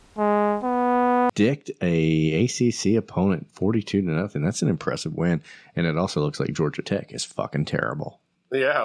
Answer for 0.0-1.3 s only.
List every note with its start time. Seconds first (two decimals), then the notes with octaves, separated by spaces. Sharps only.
0.18 G#3
0.64 B3